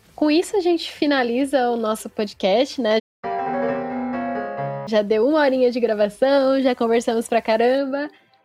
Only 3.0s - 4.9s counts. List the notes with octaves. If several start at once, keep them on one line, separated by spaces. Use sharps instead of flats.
G3 A#3
C4
E2
C#4
A#3
C3 C4
E2
F3 C#4
G#3
C#3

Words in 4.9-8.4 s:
Já deu uma horinha de gravação, já conversamos pra caramba.